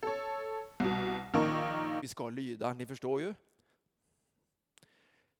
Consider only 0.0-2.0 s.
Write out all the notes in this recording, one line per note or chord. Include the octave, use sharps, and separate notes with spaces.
A4 C#5
C2 B2
A#1 D#3 A#3 A#4 D#5 C#6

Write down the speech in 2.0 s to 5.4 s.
vi ska lyda, ni förstår ju.